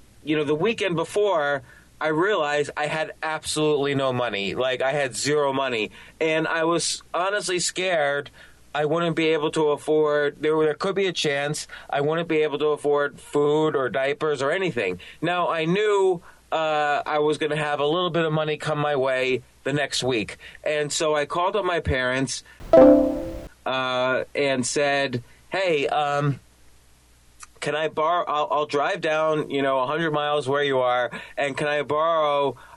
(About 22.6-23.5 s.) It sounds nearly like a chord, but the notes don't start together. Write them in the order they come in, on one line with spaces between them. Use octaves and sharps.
E4 C4 D4